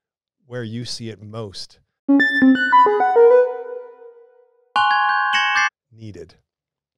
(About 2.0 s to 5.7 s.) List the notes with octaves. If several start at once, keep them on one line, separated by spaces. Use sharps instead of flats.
C#4
A6
C4
F#6
B5
G#4
F#5
A#4
B4
G#5 C6 C#6 F#6 F7 G7
G#6
G6
G#6 A#6 C#7 E7 F#7 G7
D6 G6 A6 C7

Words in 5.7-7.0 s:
needed.